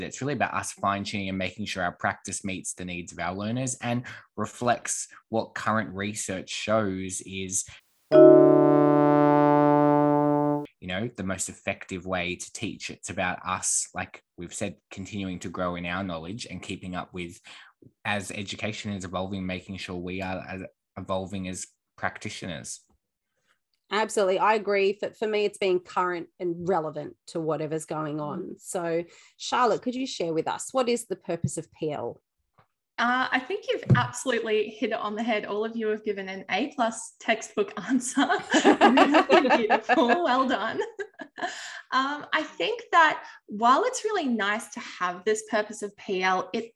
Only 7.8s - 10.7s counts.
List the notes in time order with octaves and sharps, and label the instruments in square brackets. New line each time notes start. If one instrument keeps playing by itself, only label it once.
[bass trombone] D3 [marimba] E4 F#4 D#5